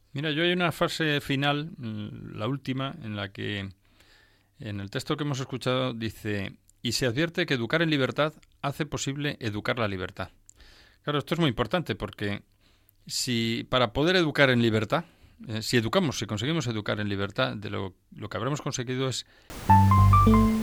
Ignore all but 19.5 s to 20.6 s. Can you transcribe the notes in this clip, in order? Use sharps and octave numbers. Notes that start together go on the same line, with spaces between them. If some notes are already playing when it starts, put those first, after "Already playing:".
G2 A5
C6
G1
D6
A3
C6